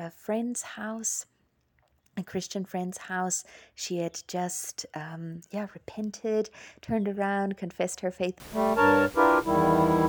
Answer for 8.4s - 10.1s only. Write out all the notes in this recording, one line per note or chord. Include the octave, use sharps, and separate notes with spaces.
G3 A3
G2 A#4 C#5 A5
D4 E4 F4 G4 A#4 B4
E2 D#3 G3 E4